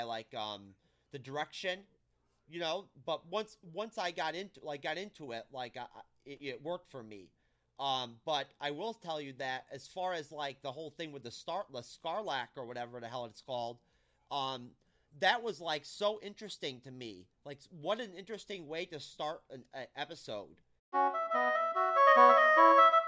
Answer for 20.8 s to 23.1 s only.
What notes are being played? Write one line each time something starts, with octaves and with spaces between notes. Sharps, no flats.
C#4 F#4
E5
E5
B3 D#5
E5
F#4 E5
C#5
D#5
B3 C#5
E5
D#5
E4 C#5
E5
E5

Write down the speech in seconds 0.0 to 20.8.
like um the direction, you know. But once once I got into like got into it, like I, it, it worked for me. Um, but I will tell you that as far as like the whole thing with the star the Scarlac or whatever the hell it's called, um, that was like so interesting to me. Like, what an interesting way to start an, an episode,